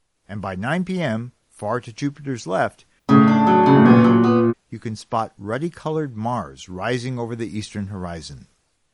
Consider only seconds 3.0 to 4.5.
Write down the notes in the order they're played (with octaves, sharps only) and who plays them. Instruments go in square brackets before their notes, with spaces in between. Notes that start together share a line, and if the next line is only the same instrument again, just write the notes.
[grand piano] A2 [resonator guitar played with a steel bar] C#3
[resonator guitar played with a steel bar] D4
F#3
C#3
[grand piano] A2
[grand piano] A#2 [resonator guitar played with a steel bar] B3
[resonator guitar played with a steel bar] F#3
B3